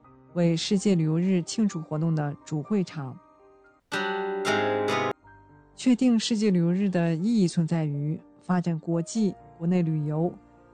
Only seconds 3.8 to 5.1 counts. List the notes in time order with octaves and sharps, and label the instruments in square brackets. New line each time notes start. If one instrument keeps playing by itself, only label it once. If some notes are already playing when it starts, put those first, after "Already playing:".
[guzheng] F#3 G3 D4
G#2 G#3 C4 E5 F5
C3 B3 F4 G#4